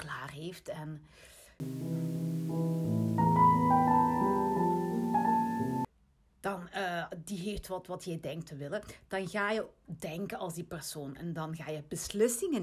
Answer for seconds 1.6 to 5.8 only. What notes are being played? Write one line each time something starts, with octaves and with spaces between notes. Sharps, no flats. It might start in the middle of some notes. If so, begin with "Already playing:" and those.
Already playing: C3 D#3
E3
E3
E3
A2
E2 A#5
B5
B3
G5
B3 A5
G3
F3 A5
A#3
G#5
A#3 A5
C3